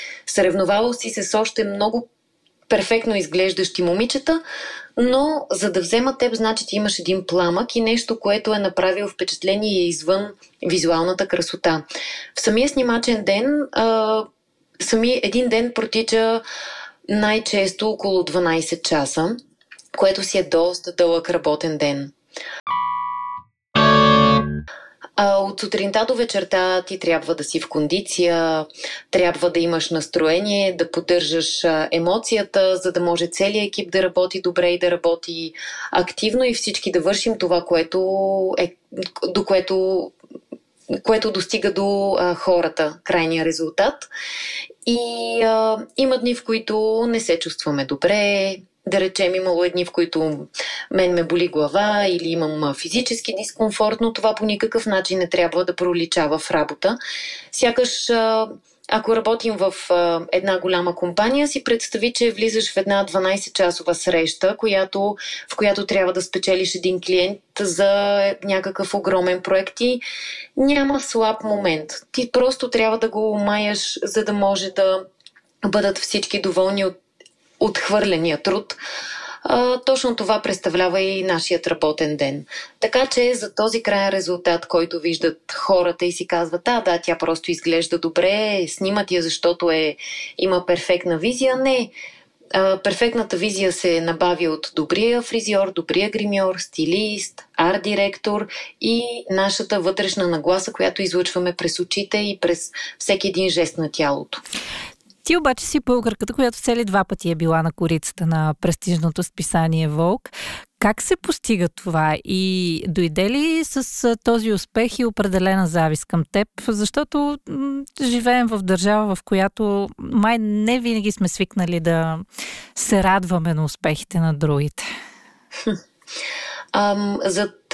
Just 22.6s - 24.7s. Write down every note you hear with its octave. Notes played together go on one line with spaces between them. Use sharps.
B5 C#6 D6
D2 C#3 A3 C#5 D5 G6 G#6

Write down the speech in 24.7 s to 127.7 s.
А, от сутринта до вечерта ти трябва да си в кондиция, трябва да имаш настроение, да поддържаш емоцията, за да може целият екип да работи добре и да работи активно и всички да вършим това, което е, до което което достига до а, хората, крайния резултат. И а, има дни, в които не се чувстваме добре, да речем, имало едни, в които мен ме боли глава или имам физически дискомфорт, но това по никакъв начин не трябва да проличава в работа. Сякаш ако работим в а, една голяма компания, си представи, че влизаш в една 12-часова среща, която, в която трябва да спечелиш един клиент за някакъв огромен проект и няма слаб момент. Ти просто трябва да го маяш, за да може да бъдат всички доволни от отхвърления труд. А, точно това представлява и нашият работен ден. Така че за този крайен резултат, който виждат хората и си казват, а да, тя просто изглежда добре, снимат я, защото е, има перфектна визия. Не, а, перфектната визия се набави от добрия фризьор, добрия гримьор, стилист, арт-директор и нашата вътрешна нагласа, която излъчваме през очите и през всеки един жест на тялото. Ти обаче си българката, която цели два пъти е била на корицата на престижното списание Волк. Как се постига това и дойде ли с този успех и определена завист към теб? Защото живеем в държава, в която май не винаги сме свикнали да се радваме на успехите на другите. Ам, за